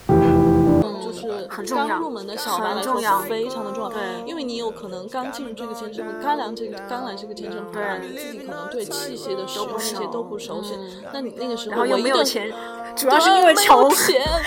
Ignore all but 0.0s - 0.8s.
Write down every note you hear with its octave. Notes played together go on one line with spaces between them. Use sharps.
F1 E2 E3 G4
D4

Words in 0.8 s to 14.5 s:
就是很重要刚入门的小白来说很重要非常的重要。对因为你有可能刚进入这个健身房，刚来这个刚来这个健身房你自己可能对器械的使用那些都不熟悉嗯，那你那个时候然后又没有钱，主。要是因为穷，钱，